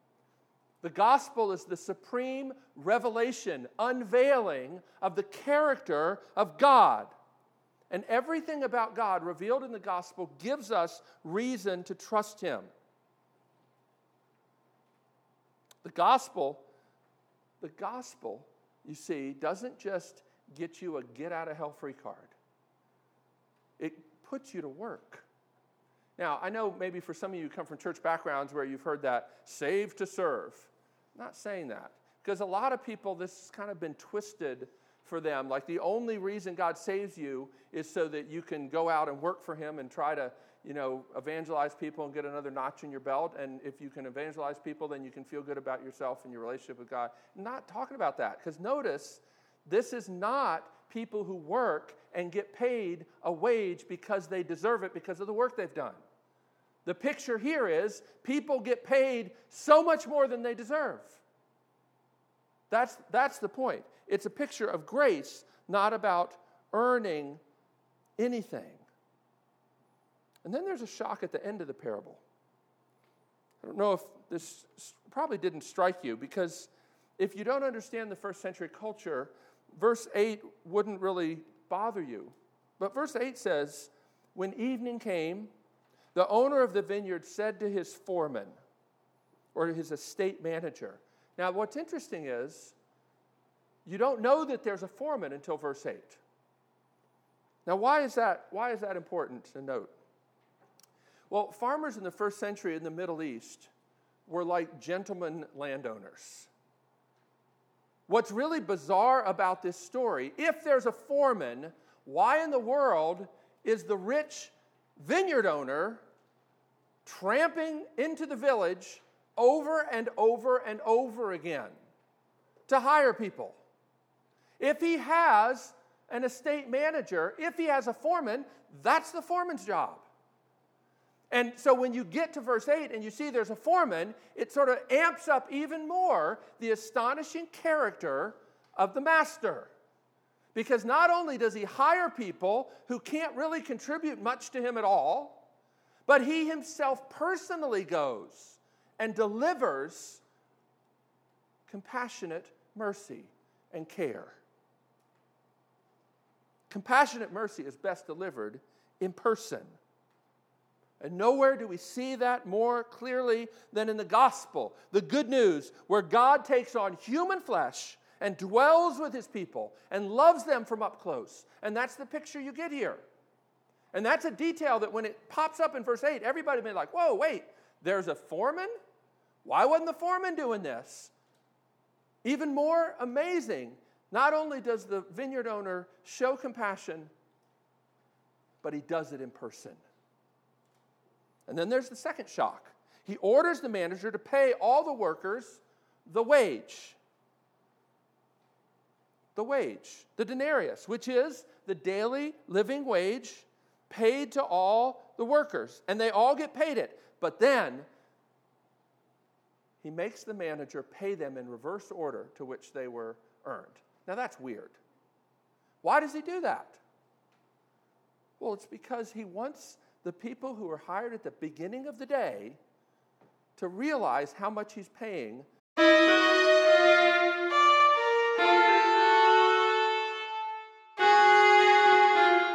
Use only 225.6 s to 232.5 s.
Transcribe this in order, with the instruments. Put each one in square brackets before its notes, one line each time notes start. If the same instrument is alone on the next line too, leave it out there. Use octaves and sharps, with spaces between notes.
[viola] E4 [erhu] D#5
[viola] F#4
F4
[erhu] D5
A#4
[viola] F4 [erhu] A4
[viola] G4
F#4
[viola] F#4 [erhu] G#4
[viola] F#4
F#4
F#4
F4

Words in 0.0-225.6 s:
The gospel is the supreme revelation, unveiling of the character of God. And everything about God revealed in the gospel gives us reason to trust him. The gospel, the gospel, you see, doesn't just get you a get out of hell free card it puts you to work. Now, I know maybe for some of you come from church backgrounds where you've heard that save to serve. I'm not saying that. Because a lot of people, this has kind of been twisted for them. Like the only reason God saves you is so that you can go out and work for Him and try to, you know, evangelize people and get another notch in your belt. And if you can evangelize people, then you can feel good about yourself and your relationship with God. Not talking about that. Because notice, this is not people who work and get paid a wage because they deserve it because of the work they've done. The picture here is people get paid so much more than they deserve. That's, that's the point. It's a picture of grace, not about earning anything. And then there's a shock at the end of the parable. I don't know if this probably didn't strike you because if you don't understand the first century culture, verse 8 wouldn't really bother you. But verse 8 says, When evening came, the owner of the vineyard said to his foreman or his estate manager. Now, what's interesting is you don't know that there's a foreman until verse 8. Now, why is that, why is that important to note? Well, farmers in the first century in the Middle East were like gentlemen landowners. What's really bizarre about this story, if there's a foreman, why in the world is the rich vineyard owner tramping into the village over and over and over again to hire people? If he has an estate manager, if he has a foreman, that's the foreman's job. And so when you get to verse 8 and you see there's a foreman, it sort of amps up even more the astonishing character of the master. Because not only does he hire people who can't really contribute much to him at all, but he himself personally goes and delivers compassionate mercy and care. Compassionate mercy is best delivered in person. And nowhere do we see that more clearly than in the gospel, the good news, where God takes on human flesh and dwells with his people and loves them from up close. And that's the picture you get here. And that's a detail that when it pops up in verse 8, everybody may be like, whoa, wait, there's a foreman? Why wasn't the foreman doing this? Even more amazing, not only does the vineyard owner show compassion, but he does it in person. And then there's the second shock. He orders the manager to pay all the workers the wage. The wage, the denarius, which is the daily living wage paid to all the workers. And they all get paid it. But then he makes the manager pay them in reverse order to which they were earned. Now that's weird. Why does he do that? Well, it's because he wants the people who were hired at the beginning of the day to realize how much he's paying